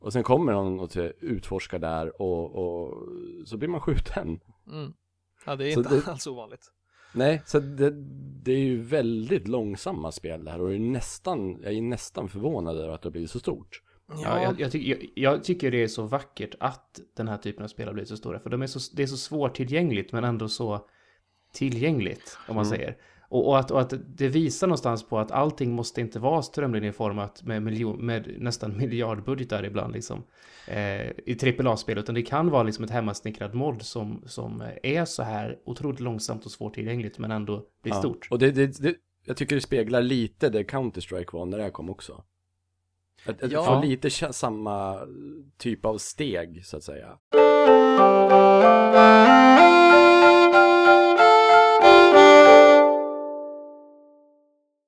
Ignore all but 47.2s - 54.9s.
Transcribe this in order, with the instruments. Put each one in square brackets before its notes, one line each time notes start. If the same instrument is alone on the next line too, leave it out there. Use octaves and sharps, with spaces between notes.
[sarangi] D4 [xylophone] A4 C5 A5
[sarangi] C4 [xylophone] A4 C5 A5
[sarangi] G3 [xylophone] C5 G5 D6
[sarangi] G3 [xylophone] C5 G5 D6
[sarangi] A3 [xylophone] C5 F5 D6
[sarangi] A3 [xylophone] C5 F5 D6
[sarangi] C4 [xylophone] F5 A5 F6
[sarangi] F4 [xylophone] F5 A5 F6
[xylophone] D5 A5 F6
D5 A5 F6
[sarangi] F4 [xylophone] D5 G5 F6
[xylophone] D5 G5 F6
[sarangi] A4 [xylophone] F5 A5 F6
[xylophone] F5 A5 F6
[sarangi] F4 [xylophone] G4 D5 G5
[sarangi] D4 [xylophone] G4 D5 G5
[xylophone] A4 C5 G5